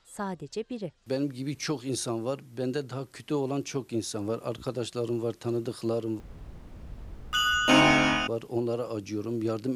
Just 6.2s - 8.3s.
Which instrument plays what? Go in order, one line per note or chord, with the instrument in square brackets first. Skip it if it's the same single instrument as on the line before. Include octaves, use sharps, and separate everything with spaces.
[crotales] D#6 F#6 F#7
[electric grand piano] D2 C4 D#4 [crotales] C#7 D#7 F7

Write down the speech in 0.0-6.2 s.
sadece biri. Benim gibi çok insan var. Bende daha kötü olan çok insan var. Arkadaşlarım var, tanıdıklarım